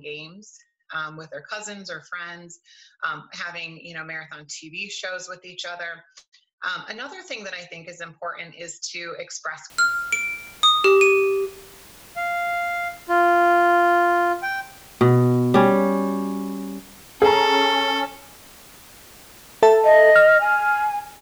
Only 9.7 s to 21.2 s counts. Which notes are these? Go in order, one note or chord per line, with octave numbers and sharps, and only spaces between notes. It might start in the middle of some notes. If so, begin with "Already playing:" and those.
F6
D7
D#6
G4
D#7
F5
F4
G5
B2
G3 C#4
C#4 G#4 A4 A#5
A4 E5 A5
D#5
F6
G#5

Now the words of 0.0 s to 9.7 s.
games um, with their cousins or friends, um, having you know marathon TV shows with each other. Um, another thing that I think is important is to express